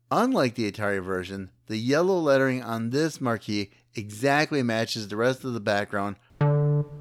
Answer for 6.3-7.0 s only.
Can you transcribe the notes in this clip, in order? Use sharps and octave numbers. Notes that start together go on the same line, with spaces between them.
D3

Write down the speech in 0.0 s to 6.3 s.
Unlike the Atari version, the yellow lettering on this marquee exactly matches the rest of the background,